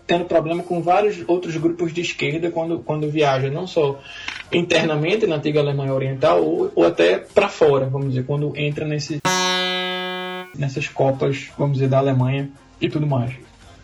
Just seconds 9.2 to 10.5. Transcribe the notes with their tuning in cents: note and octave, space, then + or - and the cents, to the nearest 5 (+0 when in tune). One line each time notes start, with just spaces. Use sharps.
F#3 -20